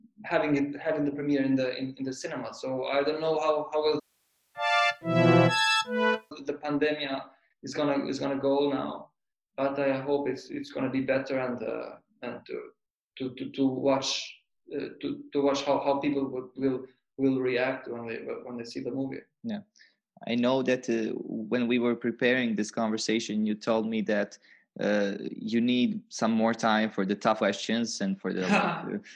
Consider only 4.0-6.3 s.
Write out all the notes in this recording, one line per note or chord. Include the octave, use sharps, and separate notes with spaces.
D5 F5 A5
B2 E3 F3 E4 E5
A5 E6 G#6
A3 B4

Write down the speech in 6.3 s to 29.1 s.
the pandemic is gonna is gonna go now but i hope it's it's gonna be better and uh, and to to to, to watch uh, to, to watch how, how people would, will will react when they when they see the movie. Yeah, I know that uh, when we were preparing this conversation, you told me that uh, you need some more time for the tough questions and for the uh,